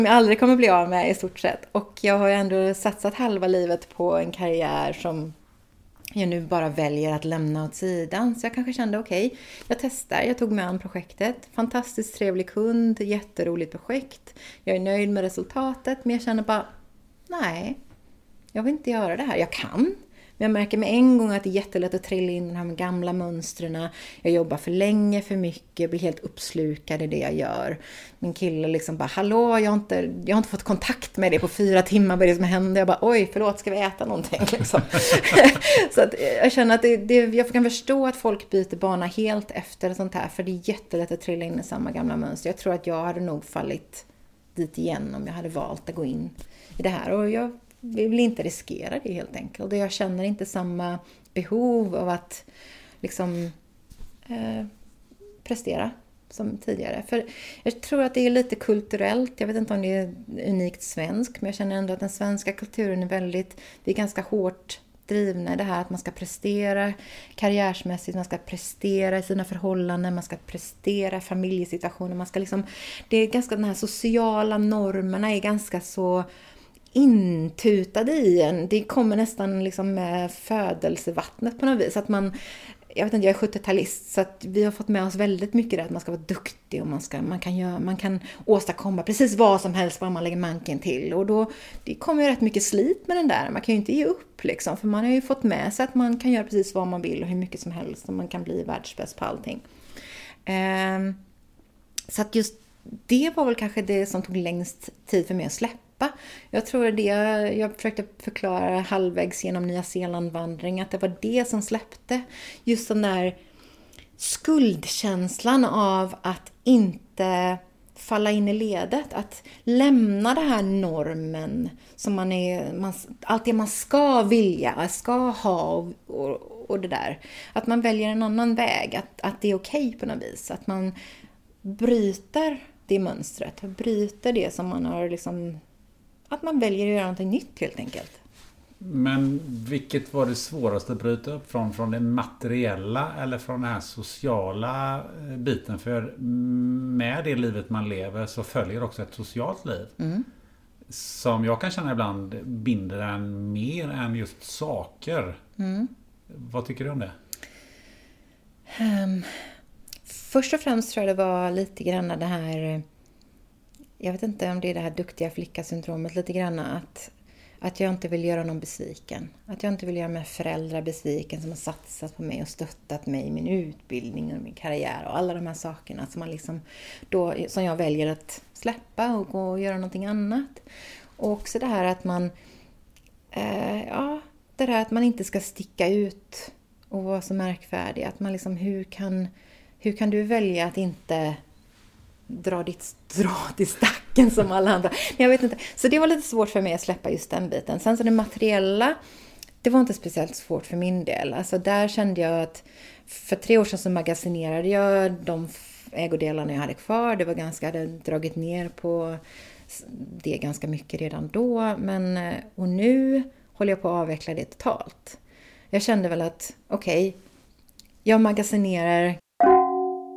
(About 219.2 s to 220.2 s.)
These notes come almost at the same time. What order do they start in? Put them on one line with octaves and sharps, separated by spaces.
F5 C#4 F#4 F#5